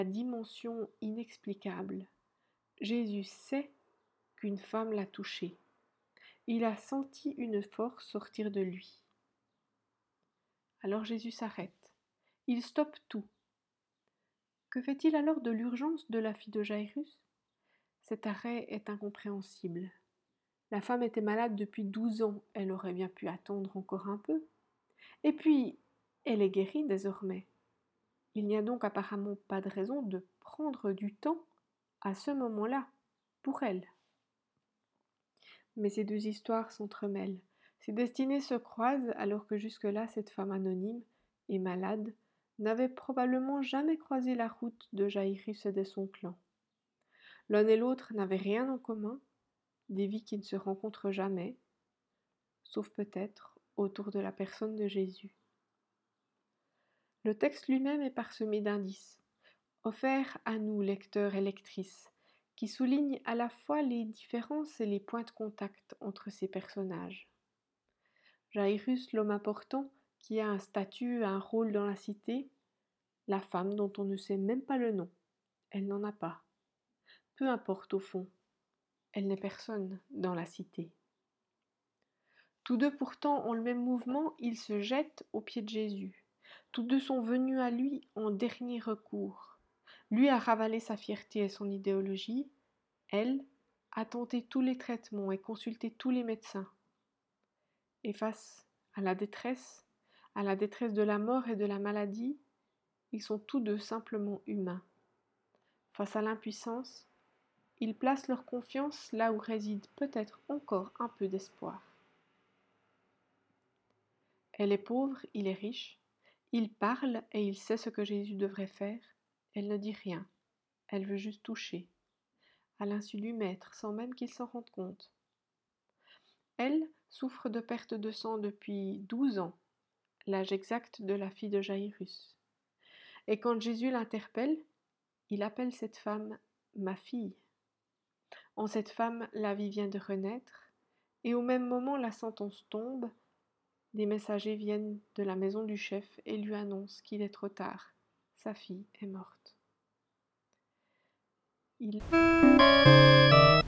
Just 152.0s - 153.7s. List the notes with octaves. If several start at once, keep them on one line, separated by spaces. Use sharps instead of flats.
E4
C4 D4
C#4 D5 E5 C6 G#6
C#3 D#4 C5
D#3 D5 E5 E6